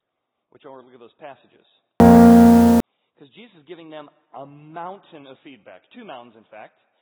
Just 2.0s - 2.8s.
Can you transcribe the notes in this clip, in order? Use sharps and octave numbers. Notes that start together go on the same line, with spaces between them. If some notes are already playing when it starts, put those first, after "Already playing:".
Already playing: F2 A#3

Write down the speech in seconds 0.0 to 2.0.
which I want to look at those passages.